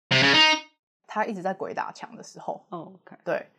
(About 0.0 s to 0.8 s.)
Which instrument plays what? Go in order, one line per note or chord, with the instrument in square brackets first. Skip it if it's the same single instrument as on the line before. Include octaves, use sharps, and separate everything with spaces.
[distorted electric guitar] C3
C#3
D#4